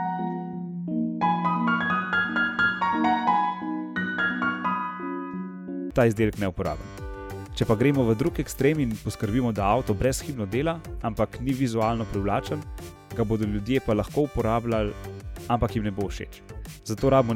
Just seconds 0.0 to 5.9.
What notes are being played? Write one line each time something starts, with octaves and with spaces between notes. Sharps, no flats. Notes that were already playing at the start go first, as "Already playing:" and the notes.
Already playing: F3 G#3 B3 F#5 A#5
G#3 B3 F4
F3
A#3 D#4
F3 G#5 B5
B5 D#6
A#3 D#4
C#6 F6
G#6
F#3 D#6 F#6
F6 G#6
A#3 D#4
F6 G#6
F#3 F6 G#6
A#5 C#6
A#3 D#4
F#5 A#5
F#3 G#5 B5
B3 D#4
F#3 F#6 A#6
F6 G#6
B3 D#4
C#6 F6
F#3 B5 D#6
C#4 F4
F#3
C#4 F4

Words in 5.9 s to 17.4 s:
ta izdelek neuporaben. Če pa gremo v drug ekstrem in poskrbimo, da avto brezhibno dela, ampak ni vizualno privlačen, ga bodo ljudje pa lahko uporabljali, ampak jim ne bo všeč. Zato rabimo